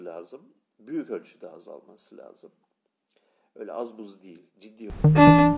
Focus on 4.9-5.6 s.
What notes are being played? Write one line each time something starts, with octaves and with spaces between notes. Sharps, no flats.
D#3
D4
E3